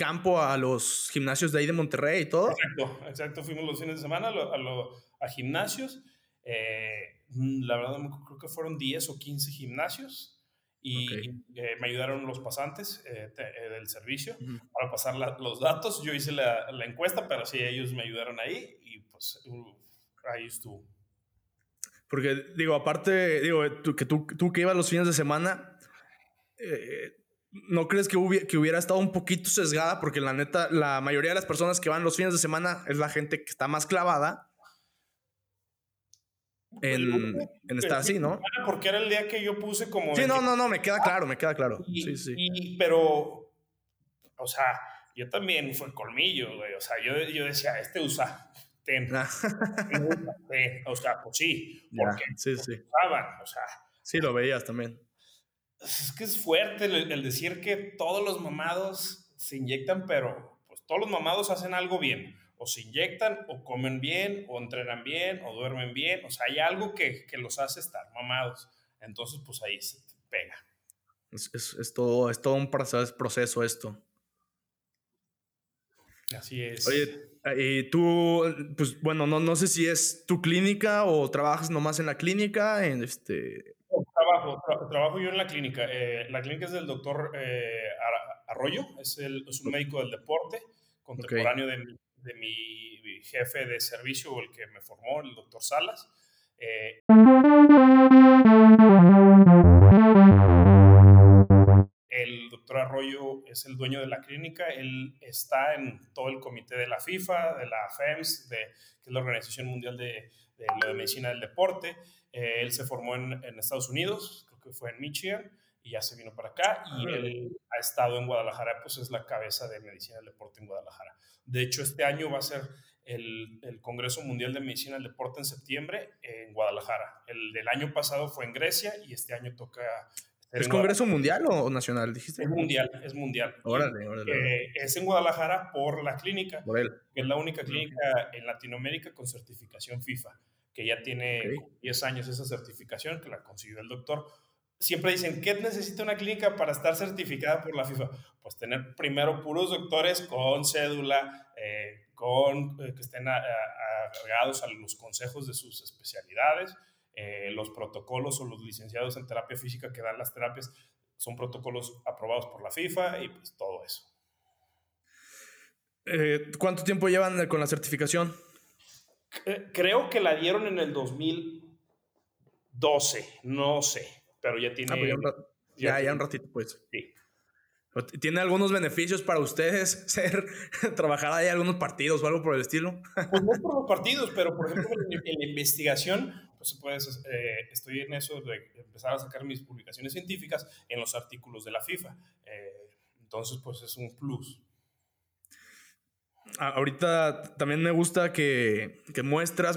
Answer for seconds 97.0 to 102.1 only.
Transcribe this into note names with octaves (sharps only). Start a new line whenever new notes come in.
A3
C4
D4
D4
C4
C4
A3
A3
G3
F3
G3
F3
F2
G2
G3
A3
G3
G2
F2
G2
G2
G2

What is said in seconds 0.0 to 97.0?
campo a los gimnasios de ahí de Monterrey y todo? Exacto, exacto. Fuimos los fines de semana a, a, gimnasios. Eh, la verdad, creo que fueron 10 o 15 gimnasios y eh, me ayudaron los pasantes eh, del servicio para pasar los datos. Yo hice la, la, encuesta, pero sí, ellos me ayudaron ahí y pues ahí estuvo. Porque, digo, aparte, digo, que tú, tú que ibas los fines de semana, eh, ¿no crees que hubiera, que hubiera estado un poquito sesgada? Porque la neta, la mayoría de las personas que van los fines de semana es la gente que está más clavada en, estar así, ¿no? Porque era el día que yo puse como... Sí, no, no, no, me queda claro, me queda claro. sí, sí. pero, o sea, yo también fue colmillo, güey. O sea, yo, yo decía, este usa, ten. Ah. o sea, pues sí, porque sí, sí. Usaban, o sea. Sí, lo veías también es que es fuerte el, decir que todos los mamados se inyectan, pero pues todos los mamados hacen algo bien. O se inyectan, o comen bien, o entrenan bien, o duermen bien. O sea, hay algo que, los hace estar mamados. Entonces, pues ahí se pega. Es, todo, es todo un proceso esto. Así es. Oye, y tú, pues bueno, no, no sé si es tu clínica o trabajas nomás en la clínica, en este, trabajo, trabajo yo en la clínica. Eh, la clínica es del doctor eh, Arroyo, es, el, es, un médico del deporte, contemporáneo de, de, mi jefe de servicio, o el que me formó, el doctor Salas. Eh,